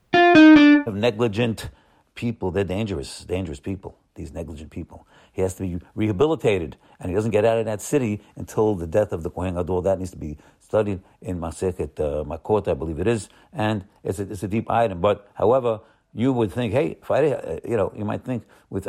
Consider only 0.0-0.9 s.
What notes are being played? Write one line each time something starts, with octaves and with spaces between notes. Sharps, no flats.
F4
D#4
D4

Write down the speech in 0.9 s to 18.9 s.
of negligent people. They're dangerous, dangerous people. These negligent people. He has to be rehabilitated, and he doesn't get out of that city until the death of the Kohen Gadol. That needs to be studied in Masechet uh, Makot, I believe it is, and it's a, it's a deep item. But however you would think, hey, if I, uh, you know, you might think with